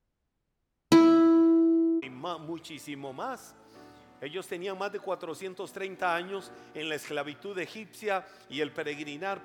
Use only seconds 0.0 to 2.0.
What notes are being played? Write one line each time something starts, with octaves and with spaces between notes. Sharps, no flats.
E4